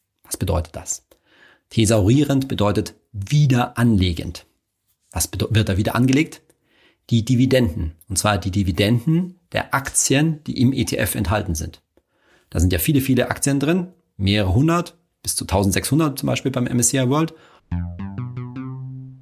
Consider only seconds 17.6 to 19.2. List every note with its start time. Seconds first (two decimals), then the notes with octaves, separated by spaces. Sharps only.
17.71 F2
17.99 G2
18.18 B2
18.37 B2
18.56 C3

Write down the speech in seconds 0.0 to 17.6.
Was bedeutet das? Thesaurierend bedeutet wieder anlegend. Was wird da wieder angelegt? Die Dividenden. Und zwar die Dividenden der Aktien, die im ETF enthalten sind. Da sind ja viele, viele Aktien drin, mehrere hundert, bis zu 1600 zum Beispiel beim MSCI World.